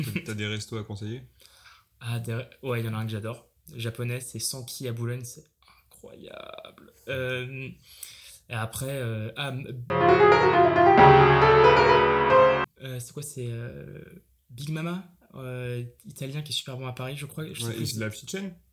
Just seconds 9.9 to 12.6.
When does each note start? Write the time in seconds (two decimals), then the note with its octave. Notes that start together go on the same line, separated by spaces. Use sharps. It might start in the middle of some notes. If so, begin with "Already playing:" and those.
Already playing: F#2 C#3 F3
10.01 F4
10.08 F#4
10.20 G#4
10.32 A#4
10.43 F#4
10.53 F4
10.65 E4
10.76 F4
10.86 G4
10.98 D2 C#3 F#3 G4
11.20 G#4
11.42 A4
11.64 B4
11.77 A#4
11.89 B4
12.30 C5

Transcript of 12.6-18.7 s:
c'est quoi C'est Big Mama, italien qui est super bon à Paris, je crois. Je ouais, la petite chaîne?